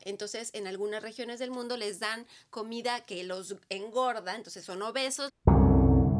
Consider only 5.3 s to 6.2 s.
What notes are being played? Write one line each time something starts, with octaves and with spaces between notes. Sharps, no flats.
C2 F#2 D3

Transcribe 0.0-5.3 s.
Entonces, en algunas regiones del mundo les dan comida que los engorda, entonces son obesos